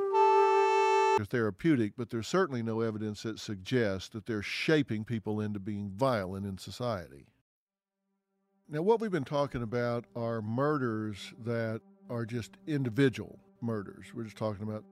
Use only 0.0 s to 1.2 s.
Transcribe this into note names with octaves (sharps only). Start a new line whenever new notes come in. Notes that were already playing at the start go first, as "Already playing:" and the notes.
Already playing: G4
A4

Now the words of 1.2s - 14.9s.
are therapeutic, but there's certainly no evidence that suggests that they're shaping people into being violent in society. Now, what we've been talking about are murders that are just individual murders. We're just talking about